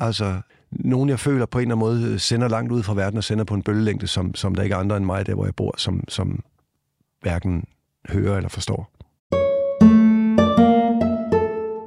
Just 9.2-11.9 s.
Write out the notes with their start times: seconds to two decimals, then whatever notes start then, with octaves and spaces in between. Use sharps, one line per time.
9.32 C#5
9.81 A3
10.38 D5
10.57 A#3
11.01 E5
11.32 A4